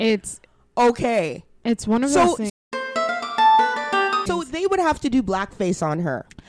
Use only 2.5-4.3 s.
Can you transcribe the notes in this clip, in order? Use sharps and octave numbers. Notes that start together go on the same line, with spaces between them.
C5
E5
F5
D6
A5
B4
D5
G4
D#6